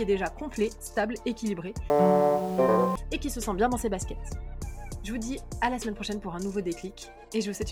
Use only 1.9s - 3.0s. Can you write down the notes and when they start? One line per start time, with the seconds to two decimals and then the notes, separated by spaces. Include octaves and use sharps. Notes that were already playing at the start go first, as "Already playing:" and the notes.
Already playing: D3
1.99 F#3
2.58 C3 C4
2.68 A2
2.78 B2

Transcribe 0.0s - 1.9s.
est déjà complet, stable, équilibré